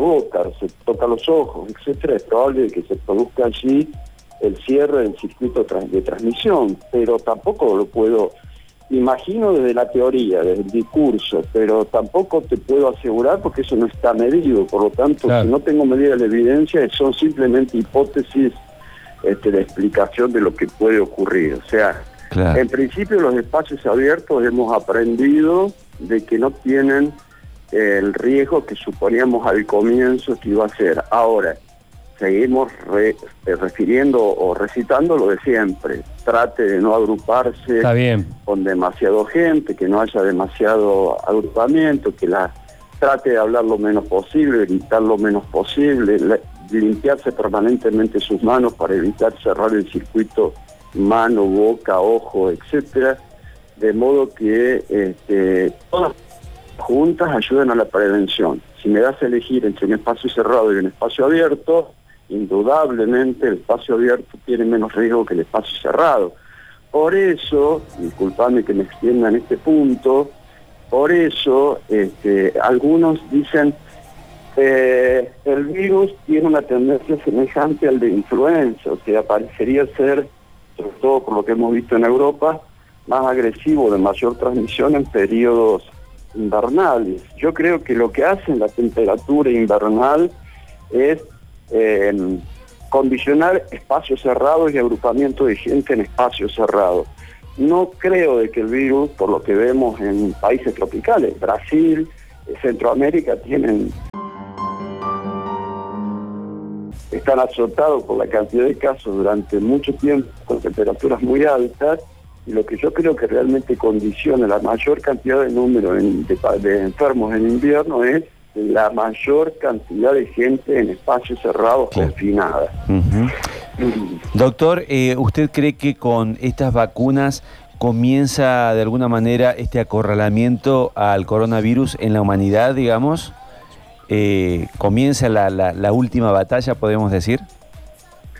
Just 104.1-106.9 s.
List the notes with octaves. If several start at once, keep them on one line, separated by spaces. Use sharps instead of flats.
G3 C6
G2
G2 C6
G3
G2 D6
G3
G2 A#5
G3
G#2
G3
D#3
G#2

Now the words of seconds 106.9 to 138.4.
están azotados por la cantidad de casos durante mucho tiempo con temperaturas muy altas y lo que yo creo que realmente condiciona la mayor cantidad de número en- de, enfermos en invierno es la mayor cantidad de gente en espacios cerrados Claro. confinada. Ujú. Doctor, eh, ¿usted cree que con estas vacunas comienza de alguna manera este acorralamiento al coronavirus en la humanidad, digamos? Eh, ¿Comienza la, la- la última batalla, podemos decir?